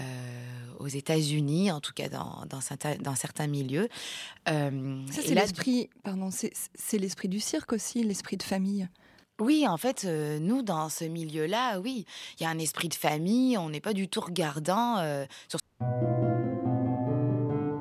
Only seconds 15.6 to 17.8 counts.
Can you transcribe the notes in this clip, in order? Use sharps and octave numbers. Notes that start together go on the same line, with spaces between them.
B2
F4
F4
C4
B2
B2
D3
G3
D3